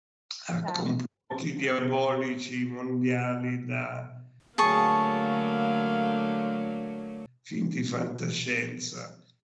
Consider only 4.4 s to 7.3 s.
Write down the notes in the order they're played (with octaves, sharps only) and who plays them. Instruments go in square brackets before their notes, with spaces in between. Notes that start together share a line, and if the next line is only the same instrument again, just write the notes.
[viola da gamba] D3 F#3 A3 [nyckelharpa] A#3 F5 [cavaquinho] G#4 A5 C#6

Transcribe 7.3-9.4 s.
finti fantascienza.